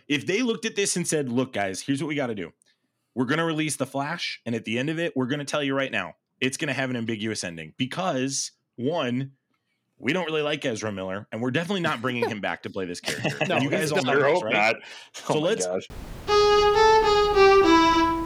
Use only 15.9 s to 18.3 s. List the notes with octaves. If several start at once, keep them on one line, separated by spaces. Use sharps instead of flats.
G#4
A4
G#4
G4
E4